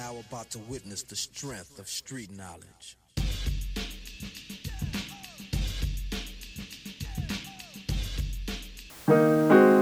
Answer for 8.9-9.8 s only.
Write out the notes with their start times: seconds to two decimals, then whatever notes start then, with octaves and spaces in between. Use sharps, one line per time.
9.08 D#3 A#3 D#4
9.50 G#3 C4 F#4